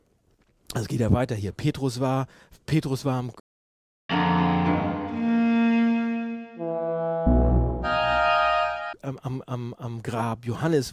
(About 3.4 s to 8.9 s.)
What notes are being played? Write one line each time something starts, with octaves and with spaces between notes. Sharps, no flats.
F2 D3 A#3 G#4
G#4
G2 D#3 G#3
A#3
E3
B1
D#5 F5 G5 G#5 A#5